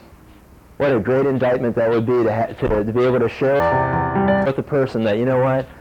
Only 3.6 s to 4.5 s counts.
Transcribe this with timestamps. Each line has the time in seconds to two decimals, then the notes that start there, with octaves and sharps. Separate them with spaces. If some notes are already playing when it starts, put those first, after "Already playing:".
Already playing: E2 D5
3.72 C3
3.93 E2
4.15 G3
4.28 D5